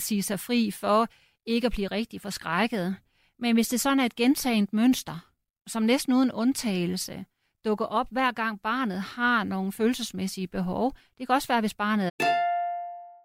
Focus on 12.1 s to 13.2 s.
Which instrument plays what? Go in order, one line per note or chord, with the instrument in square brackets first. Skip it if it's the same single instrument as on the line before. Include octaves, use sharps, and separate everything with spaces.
[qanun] F5 A5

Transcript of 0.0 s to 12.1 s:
sige sig fri for ikke at blive rigtig forskrækket. Men hvis det sådan er et gentagent mønster, som næsten uden undtagelse dukker op hver gang barnet har nogle følelsesmæssige behov, det kan også være, hvis barnet